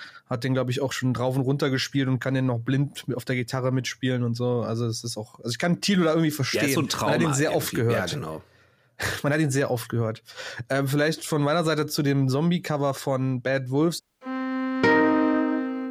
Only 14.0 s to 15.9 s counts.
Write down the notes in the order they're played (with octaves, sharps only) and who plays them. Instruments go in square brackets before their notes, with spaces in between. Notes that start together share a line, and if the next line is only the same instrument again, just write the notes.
[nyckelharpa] C4
[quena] D#4 [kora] A#4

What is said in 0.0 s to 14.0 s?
hat den, glaube ich, auch schon drauf und runter gespielt und kann den noch blind auf der Gitarre mitspielen und so. Also es ist auch, also ich kann Tilo da irgendwie verstehen. Ja, ist so ein Trauma Man hat ihn sehr oft gehört. Ja, genau. Man hat ihn sehr oft gehört. Ähm, vielleicht von meiner Seite zu dem Zombie-Cover von Bad Wolves.